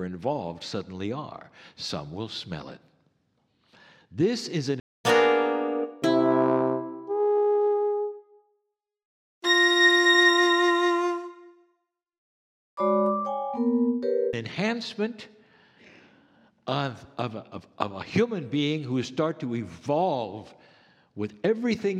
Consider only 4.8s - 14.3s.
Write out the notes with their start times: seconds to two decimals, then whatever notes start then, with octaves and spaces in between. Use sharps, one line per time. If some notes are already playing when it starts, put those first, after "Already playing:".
5.05 A#3 B3 D4 F#4 G#4 A#4
6.04 C3 E4
7.10 G#4
9.44 F4 A#6
12.77 G#3 F#4 C#5 D5 B5 D6
13.06 D6
13.25 C#5 G5 G#5
13.54 A#3 B3 A#4
14.03 G4 A#4 B4 C#5